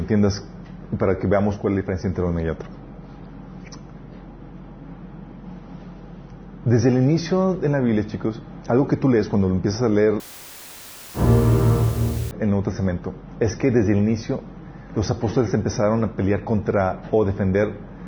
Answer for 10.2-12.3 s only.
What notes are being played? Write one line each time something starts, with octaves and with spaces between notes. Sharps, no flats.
A#1 D#2 A2